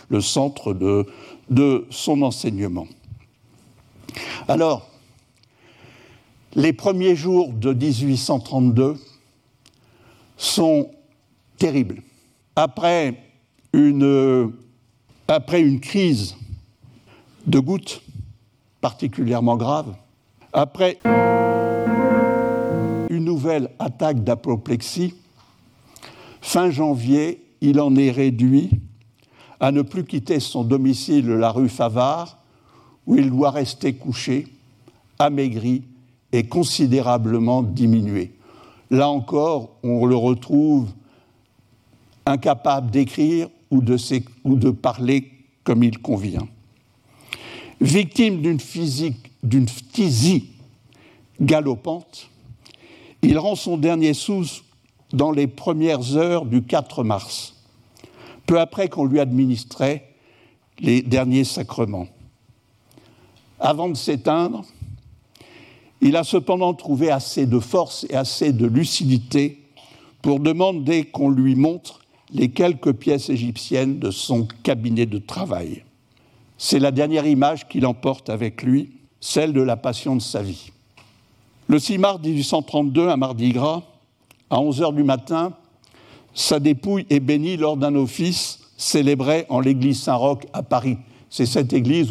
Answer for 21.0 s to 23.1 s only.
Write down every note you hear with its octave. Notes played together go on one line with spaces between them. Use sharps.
A2 F3 A#3
A#3
C4
A#3
A2 E3